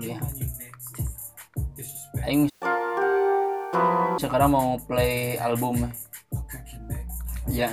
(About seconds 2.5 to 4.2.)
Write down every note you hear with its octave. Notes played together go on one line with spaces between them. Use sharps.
F4 A#4 D5 A5
G4 F#5
F3 F#3 B3 E4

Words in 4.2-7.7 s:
sekarang mau play album ya